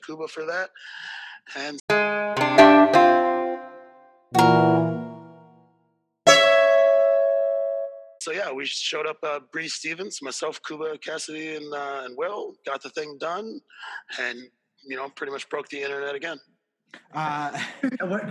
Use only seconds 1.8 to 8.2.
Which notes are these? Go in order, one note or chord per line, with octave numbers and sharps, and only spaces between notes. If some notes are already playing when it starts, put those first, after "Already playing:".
G#3
C3 D4
G2 D4 G4 E5
C4 F4
A#2 E3 F#4 A#4
C#5 E5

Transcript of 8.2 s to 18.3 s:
so, yeah, we showed up, uh, Bree Stevens, myself, Kuba, Cassidy, and, uh, and Will, got the thing done, and, you know, pretty much broke the internet again. Uh, what,